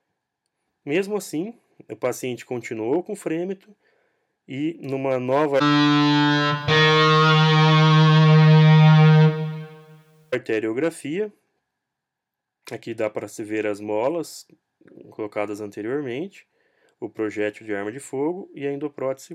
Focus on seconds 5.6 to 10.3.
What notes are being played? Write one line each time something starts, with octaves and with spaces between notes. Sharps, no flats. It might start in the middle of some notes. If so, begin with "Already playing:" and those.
Already playing: D3
D#3